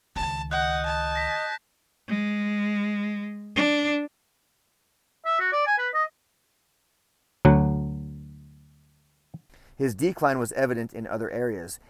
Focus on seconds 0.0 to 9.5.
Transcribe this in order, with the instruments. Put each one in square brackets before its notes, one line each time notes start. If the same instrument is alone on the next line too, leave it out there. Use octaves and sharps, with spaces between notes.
[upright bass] C#2 D#3 [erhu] A5
[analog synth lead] D#5 [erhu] F#5 [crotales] F#6 G6
[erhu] A5
[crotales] A#6 B6
[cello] G#3
D4
[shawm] E5
F#4
D5
G#5
B4
D#5
[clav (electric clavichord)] D2 F#3 F#5